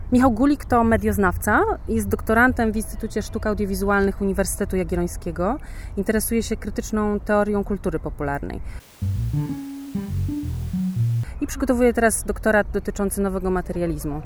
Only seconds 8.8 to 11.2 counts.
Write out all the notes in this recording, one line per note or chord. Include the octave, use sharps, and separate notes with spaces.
G2
A#1
D3
C#4
G3
F#1
D4
E1
F#3
A#2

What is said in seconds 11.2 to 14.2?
i przygotowuje teraz doktorat dotyczący nowego materializmu.